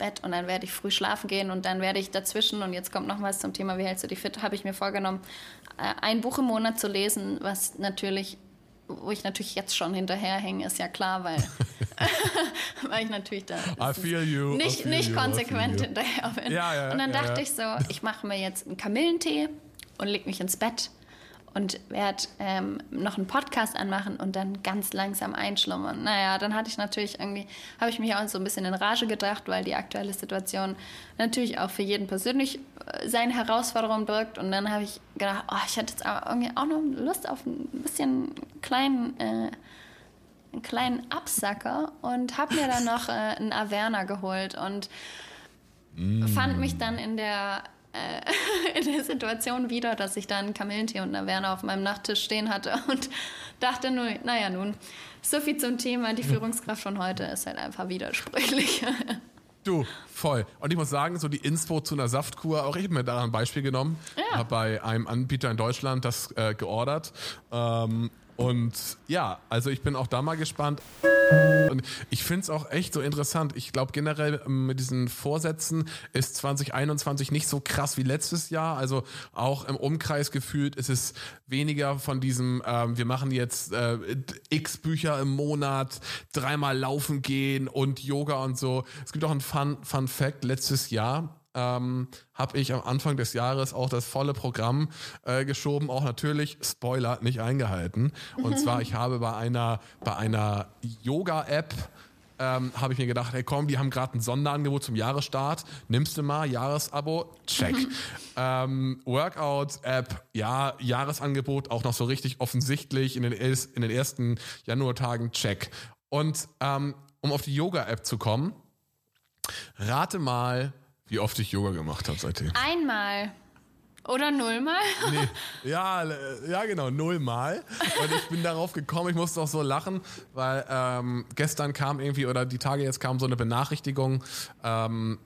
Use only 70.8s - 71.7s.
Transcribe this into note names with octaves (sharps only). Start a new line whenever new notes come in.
E4 C#5
D#3